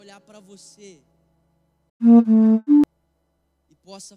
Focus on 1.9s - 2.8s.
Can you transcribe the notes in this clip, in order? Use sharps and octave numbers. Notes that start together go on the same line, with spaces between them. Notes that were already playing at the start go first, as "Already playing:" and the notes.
A#3
A3
D4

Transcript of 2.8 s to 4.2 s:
e possa